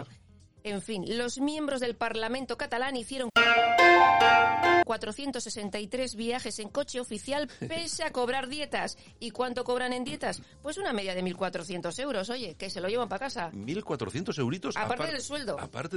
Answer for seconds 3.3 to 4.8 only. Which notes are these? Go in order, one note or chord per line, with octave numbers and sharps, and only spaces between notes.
A#3 F5
F5
F4 C5 F5
A5
G5
A#3 A5
F4 C5 F5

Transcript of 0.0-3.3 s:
Bueno, en fin, los miembros del Parlamento catalán hicieron